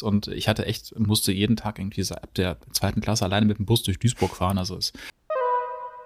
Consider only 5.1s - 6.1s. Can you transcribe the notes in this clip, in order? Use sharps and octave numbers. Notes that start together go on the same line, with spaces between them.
D#5
C5
B4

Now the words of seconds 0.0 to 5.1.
und ich hatte echt, musste jeden Tag irgendwie ab der zweiten Klasse alleine mit dem Bus durch Duisburg fahren. Also ist,